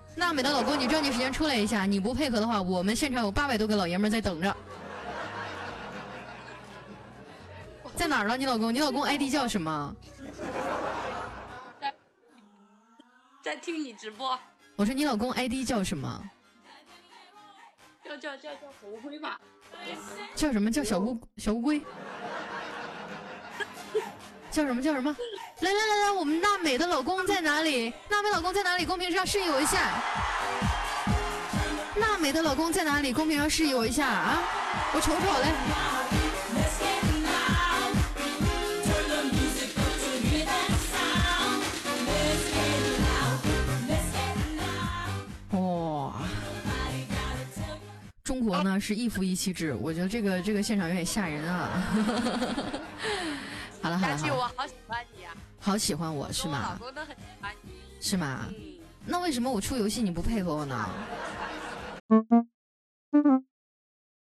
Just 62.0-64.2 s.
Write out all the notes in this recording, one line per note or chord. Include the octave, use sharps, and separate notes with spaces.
A3
A#3
D4
D4
C4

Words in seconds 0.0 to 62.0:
娜美的老公，你抓紧时间出来一下！你不配合的话，我们现场有八百多个老爷们在等着。在哪儿了？你老公？你老公 ID 叫什么？在在听你直播。我说你老公 ID 叫什么？叫叫叫叫小乌龟吧，叫什么叫小乌小乌龟？叫什么叫什么？来来来来，我们娜美的老公在哪里？娜美老公在哪里？公屏上示意我一下。娜美的老公在哪里？公屏上示意我一下啊！我瞅瞅嘞。老呢是一夫一妻制，我觉得这个这个现场有点吓人啊。好 了好了，佳琪，我好喜欢你啊！好喜欢我是吗？老公都很喜欢你，是吗？那为什么我出游戏你不配合我呢？